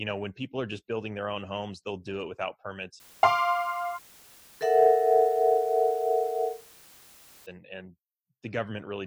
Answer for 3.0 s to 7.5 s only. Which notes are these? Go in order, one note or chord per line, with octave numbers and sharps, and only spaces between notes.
F5 C6 D6
A4 A#4 E5 F#5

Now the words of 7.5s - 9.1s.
and and the government really